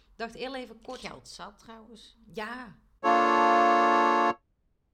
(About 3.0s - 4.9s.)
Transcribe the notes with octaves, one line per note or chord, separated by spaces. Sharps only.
A#3 D4 F4 A4 C#5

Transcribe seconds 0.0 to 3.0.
Dacht eerst even kort geld zat trouwens. Ja,